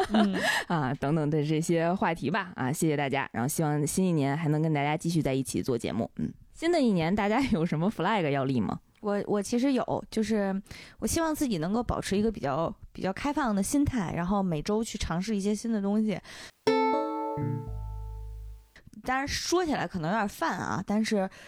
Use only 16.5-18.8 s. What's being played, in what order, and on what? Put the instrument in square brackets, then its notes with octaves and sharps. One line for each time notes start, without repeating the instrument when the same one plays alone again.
[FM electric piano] C4 [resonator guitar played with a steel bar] A4
[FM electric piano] D#4 C#5
A#2 D3
G#1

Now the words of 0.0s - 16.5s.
嗯 啊，等等的这些话题吧，啊，谢谢大家，然后希望新一年还能跟大家继续在一起做节目，嗯，新的一年大家有什么 flag 要立吗？我我其实有，就是我希望自己能够保持一个比较比较开放的心态，然后每周去尝试一些新的东西。